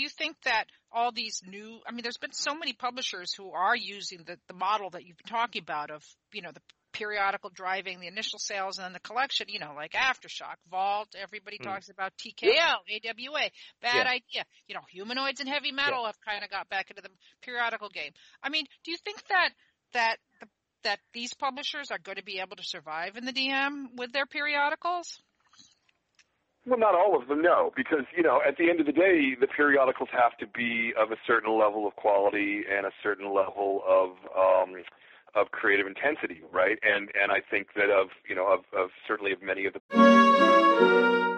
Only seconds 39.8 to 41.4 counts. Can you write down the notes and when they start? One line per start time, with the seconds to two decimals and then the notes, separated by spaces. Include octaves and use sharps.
39.94 G3 A#3 C#4 C#5
40.36 G3 C#4 E4 C#5
40.78 F#3 B3 D4 A#4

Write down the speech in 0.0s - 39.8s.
you think that all these new, I mean, there's been so many publishers who are using the, the model that you've been talking about of, you know, the periodical driving, the initial sales, and then the collection, you know, like Aftershock, Vault, everybody Hmm. talks about TKO, AWA, bad Yeah. idea. You know, humanoids and heavy metal have kind of got back into the periodical game. I mean, do you think that, that the that these publishers are going to be able to survive in the DM with their periodicals? Well, not all of them, no, because you know, at the end of the day, the periodicals have to be of a certain level of quality and a certain level of um, of creative intensity, right? And and I think that of you know of of certainly of many of the